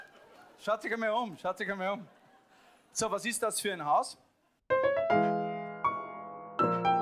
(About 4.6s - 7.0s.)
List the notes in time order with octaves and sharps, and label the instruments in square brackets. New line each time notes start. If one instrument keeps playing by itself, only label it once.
[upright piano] C5
C#5
E5
E3 G#3 F5
C#6
A#2 F3 A#3 E6
G5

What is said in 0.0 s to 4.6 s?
Schaut sich einmal um, schaut sich einmal um. So, was ist das für ein Haus?